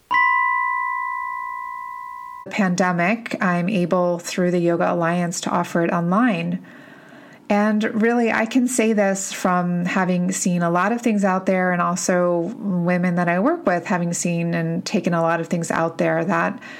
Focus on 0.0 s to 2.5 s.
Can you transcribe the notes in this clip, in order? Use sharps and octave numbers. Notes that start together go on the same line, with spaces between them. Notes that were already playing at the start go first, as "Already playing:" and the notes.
B5 C6 B6